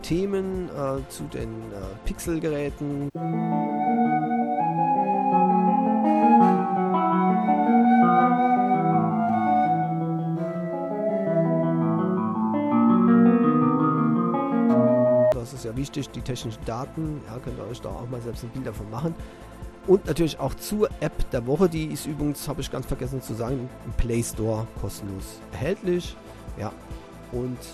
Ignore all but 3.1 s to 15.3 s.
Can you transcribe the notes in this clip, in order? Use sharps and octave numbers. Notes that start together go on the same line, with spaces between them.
E3 F#5
A3
D4
A3
A#3
D#3
A#3
D4
E3 G#5
C4
G3
C4
F#3
A3
C4
A3
D#4 G#5
A#3
F#3 G5
F#3
F#3 F#5
E4
F#3
A3
D4
A#3
A#3
F3
B3
B3
G3
E3
A2 F#5
F5
A2
A2 F#5 G5
D4
E3
E3
E3
E3
F3 E5
F3
C#4
G#3
G3
E3
B3
E3
A2
F#3
A2
A2
D4
A#2
F#3
A#3
B3
D#3
C3
D#3
A#3
F3
C#4
A#3
B2 D#5 E5
B2
B2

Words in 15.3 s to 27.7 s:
Das ist ja wichtig, die technischen Daten. Ja, könnt ihr euch da auch mal selbst ein Bild davon machen. Und natürlich auch zur App der Woche. Die ist übrigens, habe ich ganz vergessen zu sagen, im Play Store kostenlos erhältlich. Ja, und